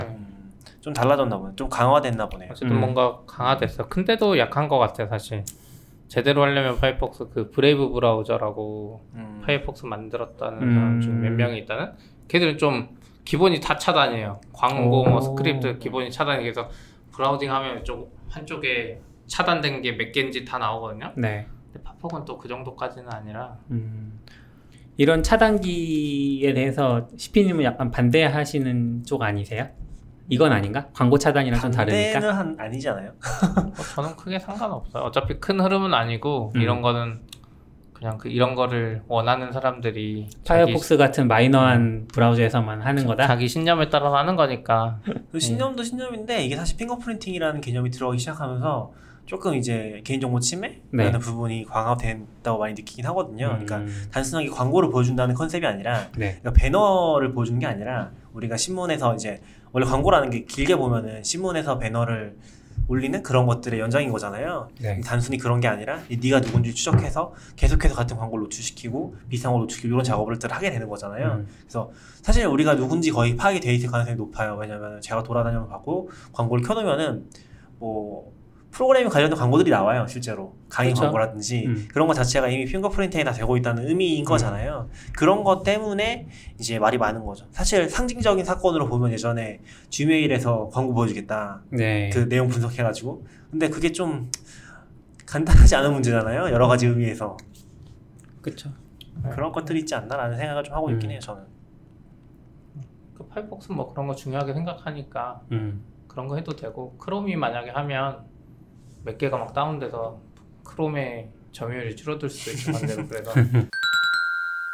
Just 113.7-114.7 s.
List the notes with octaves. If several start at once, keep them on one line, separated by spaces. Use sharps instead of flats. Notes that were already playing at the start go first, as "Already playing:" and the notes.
G6
F6
F6
F6
F#6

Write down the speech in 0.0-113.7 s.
음, 좀 달라졌나 보네. 좀 강화됐나 보네요. 어쨌든 음. 뭔가 강화됐어. 근데도 약한 것 같아요, 사실. 제대로 하려면 파이어폭스 그 브레이브 브라우저라고 음. 파이어폭스 만들었다는 음. 사람 중 몇 명이 있다는 걔들은 좀 기본이 다 차단이에요. 광고, 뭐 스크립트 기본이 차단이 돼서 browsing 하면 좀 한쪽에 차단된 게 몇 개인지 다 나오거든요. 네. 근데 파폭은 또 그 정도까지는 아니라 음. 이런 차단기에 대해서 시피님은 약간 반대하시는 쪽 아니세요? 이건 아닌가? 광고 차단이랑 좀 다르니까? 반대는 한, 아니잖아요. 뭐 저는 크게 상관없어요. 어차피 큰 흐름은 아니고 음. 이런 거는 그냥 그 이런 거를 원하는 사람들이 파이어폭스 같은 마이너한 브라우저에서만 하는 거다. 자기 신념에 따라 하는 거니까. 그 신념도 신념인데 이게 사실 핑거프린팅이라는 개념이 들어가기 시작하면서 조금 이제 개인정보 침해라는 네. 부분이 강화된다고 많이 느끼긴 하거든요. 음. 그러니까 단순하게 광고를 보여준다는 컨셉이 아니라 네. 그러니까 배너를 보여주는 게 아니라 우리가 신문에서 이제 원래 광고라는 게 길게 보면은 신문에서 배너를 올리는 그런 것들의 연장인 거잖아요. 네. 단순히 그런 게 아니라 네가 누군지 추적해서 계속해서 같은 광고를 노출시키고 비슷한 걸 노출시키고 이런 작업을 하게 되는 거잖아요. 음. 그래서 사실 우리가 누군지 거의 파악이 돼 있을 가능성이 높아요. 왜냐면 제가 돌아다니면 봤고 광고를 켜놓으면은 뭐 프로그래밍 관련된 광고들이 나와요 실제로 강의 그렇죠? 광고라든지 음. 그런 것 자체가 이미 핑거프린팅이 다 되고 있다는 의미인 음. 거잖아요 그런 것 때문에 이제 말이 많은 거죠 사실 상징적인 사건으로 보면 예전에 지메일에서 광고 보여주겠다 네. 그 내용 분석해가지고 근데 그게 좀 간단하지 않은 문제잖아요 여러 가지 의미에서 그렇죠 그런 것들이 있지 않나라는 생각을 좀 하고 음. 있긴 해요 저는 그 파이폭스 뭐 그런 거 중요하게 생각하니까 음. 그런 거 해도 되고 크롬이 만약에 하면 몇 개가 막 다운돼서 크롬의 점유율이 줄어들 수도 있을 건데 그래서